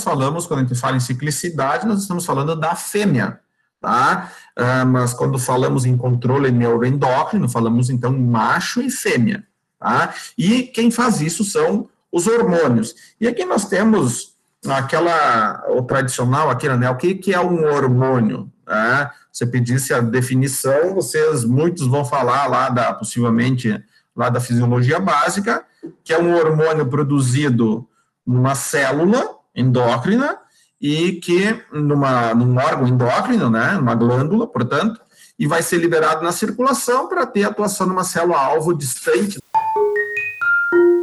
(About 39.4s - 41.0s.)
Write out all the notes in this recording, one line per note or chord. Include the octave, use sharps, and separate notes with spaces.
A5
G#4
A#6
D#7
F6
F4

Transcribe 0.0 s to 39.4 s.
falamos, quando a gente fala em ciclicidade, nós estamos falando da fêmea, tá? Uh, mas quando falamos em controle neuroendócrino, falamos então macho e fêmea, tá? E quem faz isso são os hormônios. E aqui nós temos aquela, o tradicional, aquele, né? O que, que é um hormônio? Tá? Você pedisse a definição, vocês, muitos vão falar lá da, possivelmente, lá da fisiologia básica, que é um hormônio produzido numa célula endócrina e que numa, num órgão endócrino, né, numa glândula, portanto, e vai ser liberado na circulação para ter atuação numa célula-alvo distante